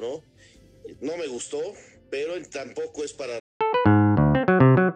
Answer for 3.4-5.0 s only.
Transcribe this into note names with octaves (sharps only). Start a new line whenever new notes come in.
A4
B4
G#2
D2
C4
F#3
C3
F#3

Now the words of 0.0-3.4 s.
¿no? No me gustó, pero tampoco es para